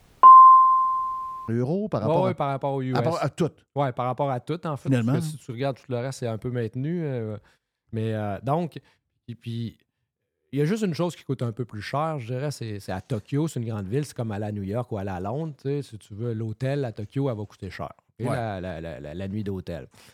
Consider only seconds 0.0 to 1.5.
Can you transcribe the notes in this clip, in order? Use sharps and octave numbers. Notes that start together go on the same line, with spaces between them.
C6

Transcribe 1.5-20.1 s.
l'euro, par rapport ouais, à, par rapport au US. par rapport à tout. Oui, par rapport à tout, en fait. Finalement. Parce que si tu regardes tout le reste, c'est un peu maintenu. euh, mais euh, donc, et puis, il y a juste une chose qui coûte un peu plus cher, je dirais, c'est à Tokyo, c'est une grande ville, c'est comme aller à New York ou aller à Londres. Si tu veux, l'hôtel à Tokyo, elle va coûter cher. Ouais. la, la- la- nuit d'hôtel.